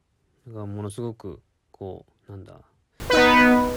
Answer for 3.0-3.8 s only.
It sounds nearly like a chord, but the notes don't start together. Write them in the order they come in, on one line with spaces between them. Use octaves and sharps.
B4 D#4 B3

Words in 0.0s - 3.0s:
だからものすごく、こう、なんだ、